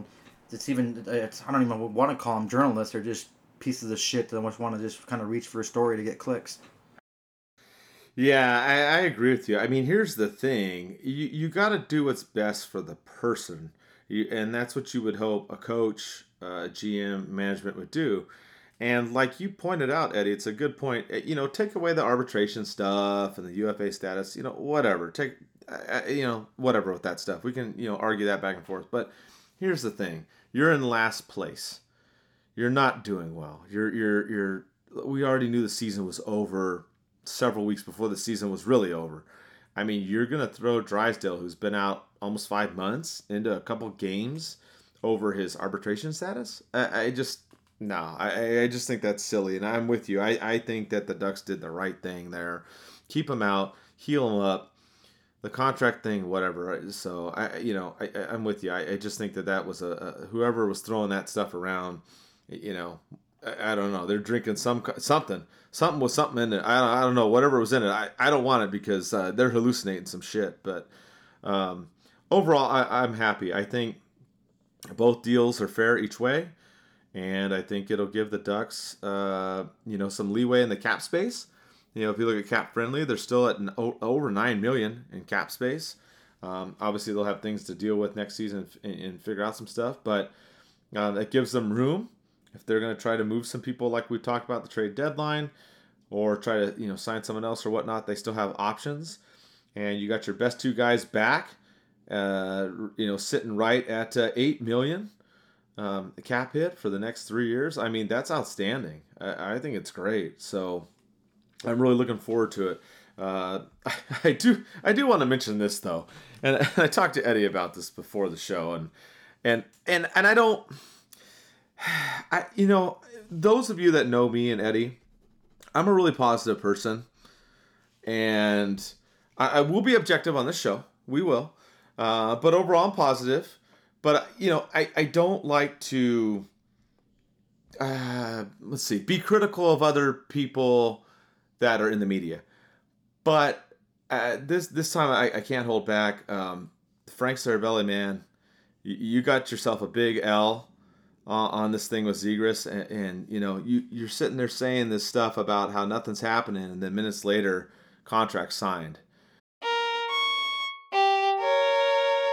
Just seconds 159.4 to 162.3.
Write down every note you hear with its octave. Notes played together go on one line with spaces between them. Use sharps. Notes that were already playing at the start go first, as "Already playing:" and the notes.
A#4
C#6
G4
A#4 C#5